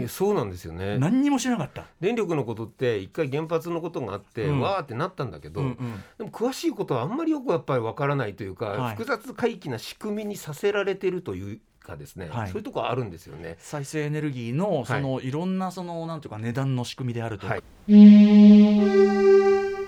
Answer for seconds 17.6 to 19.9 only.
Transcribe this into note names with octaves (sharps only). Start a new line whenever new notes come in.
G#3
G4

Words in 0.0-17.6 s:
いやそうなんですよね。何にも知らなかった。電力のことって一回原発のことがあって、うん。わーってなったんだけど、うんうん。でも詳しいことはあんまりよくやっぱりわからないというか、はい。複雑回帰な仕組みにさせられてるというかですね、はい。そういうところあるんですよね。再生エネルギーのそのい。ろんなそのなんていうか値段の仕組みであるとはい。